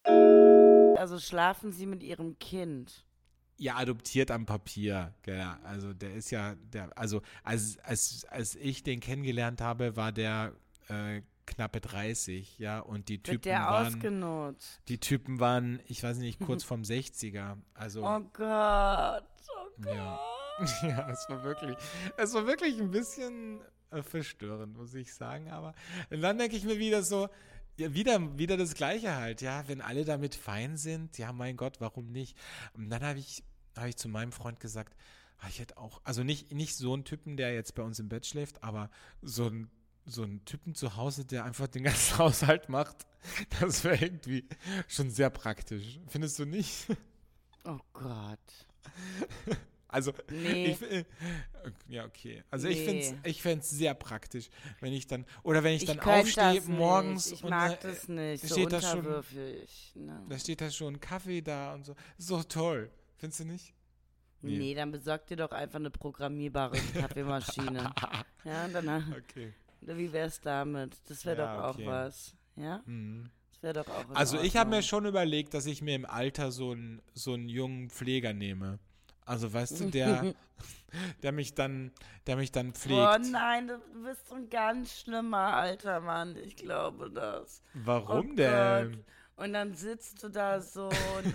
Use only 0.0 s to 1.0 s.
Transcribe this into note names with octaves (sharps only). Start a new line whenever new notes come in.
A#3 E4 F#4 G#4 D#5 F5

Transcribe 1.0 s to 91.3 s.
also schlafen sie mit ihrem Kind. Ja, adoptiert am Papier. Ja, also der ist ja, der, also als, als, als ich den kennengelernt habe, war der äh, knappe 30, ja, und die Typen waren, ausgenutzt. die Typen waren, ich weiß nicht, kurz vorm 60er. Also Oh Gott. Oh Gott. ja, ja, es war wirklich, es war wirklich ein bisschen äh, verstörend, muss ich sagen. Aber dann denke ich mir wieder so, ja, wieder, wieder das Gleiche halt, ja, wenn alle damit fein sind, ja, mein Gott, warum nicht? Und dann habe ich, habe ich zu meinem Freund gesagt, ah, ich hätte auch, also nicht, nicht so einen Typen, der jetzt bei uns im Bett schläft, aber so ein so einen Typen zu Hause, der einfach den ganzen Haushalt macht, das wäre irgendwie schon sehr praktisch. Findest du nicht? Oh Gott. Also, Nee. ich, äh, ja, okay. Also ich Nee. finde ich fänd's sehr praktisch, wenn ich dann, oder wenn ich Ich dann aufstehe morgens. Ich und mag da, das nicht. da So steht da schon. Ne? da steht da schon Kaffee da und so. Doch toll. Findest du nicht? Nee. Nee. dann besorg dir doch einfach eine programmierbare Kaffeemaschine. ja, und dann, Okay. wie wär's damit? Das wäre Ja, doch auch okay. was. Ja? Das wäre doch auch in Also ich habe mir schon überlegt, dass ich mir im Alter so einen so einen jungen Pfleger nehme. Also weißt du, der, der mich dann, der mich dann pflegt. Oh nein, du bist so ein ganz schlimmer alter Mann. Ich glaube das. Warum Oh denn? Gott. Und dann sitzt du da so und